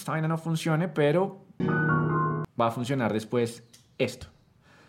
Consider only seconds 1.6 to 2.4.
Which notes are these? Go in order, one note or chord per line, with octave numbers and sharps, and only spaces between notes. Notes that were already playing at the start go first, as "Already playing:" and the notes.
Already playing: D#3 F#3 A#3
D#6 F#6
C#6 F6
C6 D#6